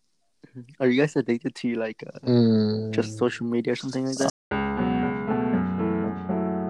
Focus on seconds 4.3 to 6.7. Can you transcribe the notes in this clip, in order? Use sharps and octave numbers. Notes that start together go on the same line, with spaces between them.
C#2
B2 F#3
C#2
B2 A3
F#2
E3 A3 E4
F#2
F#3 A3 E4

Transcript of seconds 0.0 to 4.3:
are you guys addicted to like uh, Mm. just social media or something like that?